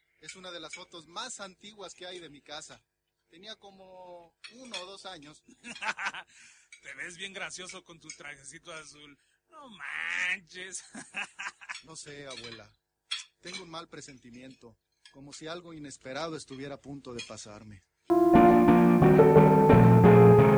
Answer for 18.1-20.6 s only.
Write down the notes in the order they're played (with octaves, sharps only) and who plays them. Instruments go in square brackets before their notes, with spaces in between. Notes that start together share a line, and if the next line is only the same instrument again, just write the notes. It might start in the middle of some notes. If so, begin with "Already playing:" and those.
Already playing: [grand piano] E4 F4
[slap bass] F3 A#3 D4 [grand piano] F4
[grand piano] F4
[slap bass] F3 A#3 D4
[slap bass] D#3 G3 C4 [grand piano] F#4
[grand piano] A4
[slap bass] D#3 G3 C4 [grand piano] A4
[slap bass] A#2 F3 A3 C4 [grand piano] A4
[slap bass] A#2 F3 A3 C4 [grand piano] G#4
[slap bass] C3 D#3 G#3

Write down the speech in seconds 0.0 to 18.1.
Es una de las fotos más antiguas que hay de mi casa. Tenía como uno o dos años. Te ves bien gracioso con tu trajecito azul. No manches. No sé, abuela. Tengo un mal presentimiento. Como si algo inesperado estuviera a punto de pasarme.